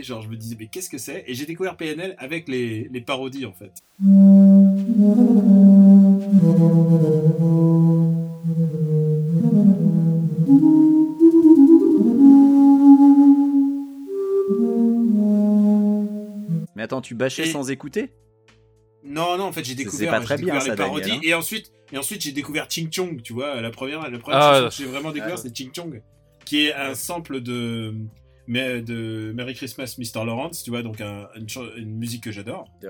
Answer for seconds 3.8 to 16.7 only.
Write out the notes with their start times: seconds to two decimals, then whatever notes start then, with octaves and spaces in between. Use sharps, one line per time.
4.00 G3
4.87 A#3
4.96 G#3
5.16 B3
5.25 A#3
5.34 G#3
5.43 G3
6.30 G3
6.40 E3
6.56 E3
6.71 E3
6.87 E3
7.00 D#3
7.11 D#3
7.23 E3
7.36 E3
8.43 E3
8.56 E3
8.68 D#3
8.80 D#3
9.28 E3
9.42 A#3
9.52 G#3
9.64 G3
9.76 E3
10.24 D#3
10.36 E3
10.47 C#4
10.60 D#4
11.20 E4
11.32 E4
11.43 D#4
11.56 C#4
11.68 E4
11.80 G4
11.87 C#4
11.92 D#4
11.99 G#3
12.04 A#3
12.16 C#4
14.07 G4
14.49 G#3
14.56 A#3
15.04 G#3
16.48 E3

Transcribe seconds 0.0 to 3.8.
Genre je me disais mais qu'est-ce que c'est? Et j'ai découvert PNL avec les, les parodies en fait.